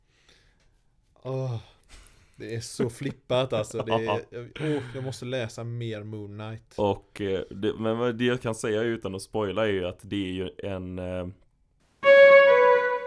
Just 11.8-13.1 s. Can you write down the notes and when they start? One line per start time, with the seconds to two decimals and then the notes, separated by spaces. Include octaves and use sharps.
12.04 C#5
12.48 B4